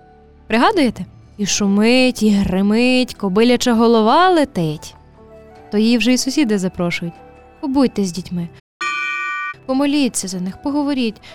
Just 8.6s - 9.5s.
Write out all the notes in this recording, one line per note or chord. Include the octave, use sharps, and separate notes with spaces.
D6 F#6 A#6 D7 D#7 G7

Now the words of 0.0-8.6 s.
Пригадуєте? І шумить, і гримить, кобиляча голова летить. То її вже й сусіди запрошують. Побудьте з дітьми,